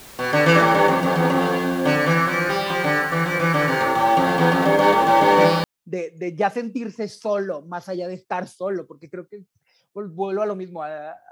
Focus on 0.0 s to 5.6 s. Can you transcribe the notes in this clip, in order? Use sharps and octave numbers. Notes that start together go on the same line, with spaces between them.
B2
D3
E3
G2
A2
G2
F2
F2
E2
F2
D3
E3
F3
G3
F3
D3
E3
F3
E3
D3
C3
A2
A2
F2
E2
F2
G2
G2
A2
A2
G2
F3
E3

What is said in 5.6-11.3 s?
De, de ya sentirse solo, más allá de estar solo, porque creo que pues, vuelvo a lo mismo,